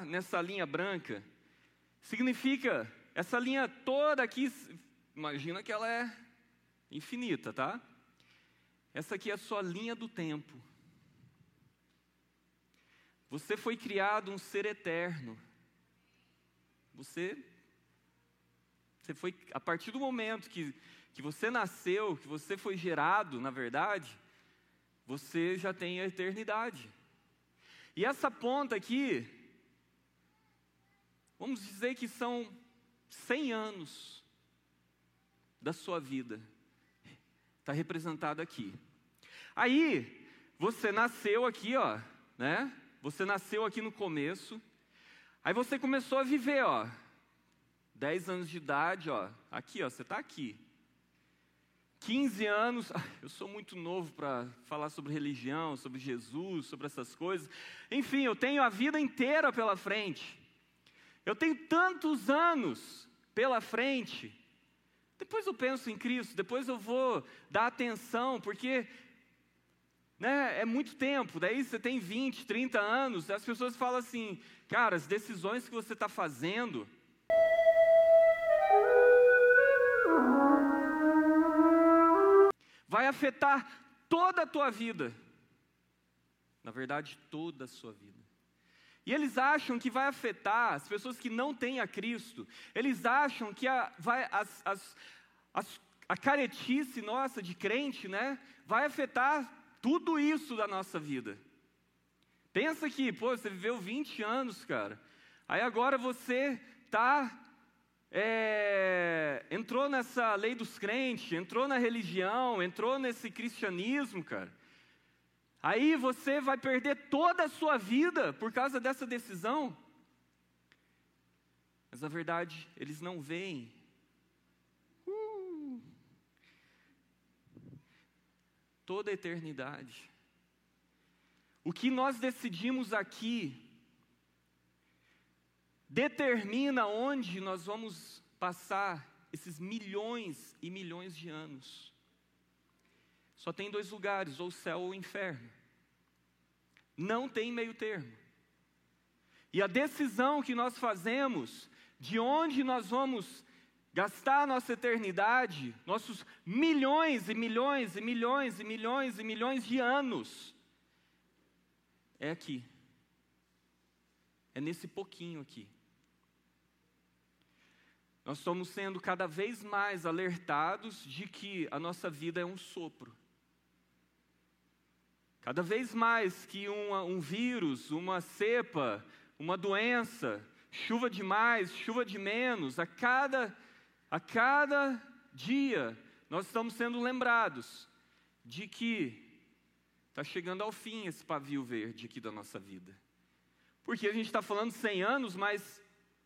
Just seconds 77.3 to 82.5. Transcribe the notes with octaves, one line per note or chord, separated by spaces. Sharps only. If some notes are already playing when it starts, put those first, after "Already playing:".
Already playing: E5
E5
D#5
G5
G#4
B4
C#5
B4
A#4
E4
B3
C#4
D#4
E4
D#4
E4
G4